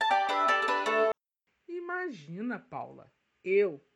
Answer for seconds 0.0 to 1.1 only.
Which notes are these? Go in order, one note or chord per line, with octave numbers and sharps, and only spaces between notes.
A5
G4 D5 G5
D4 B4 E5
G4 A4 D5
A4
D4 B4
A3 A4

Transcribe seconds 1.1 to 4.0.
Imagina, Paula, eu,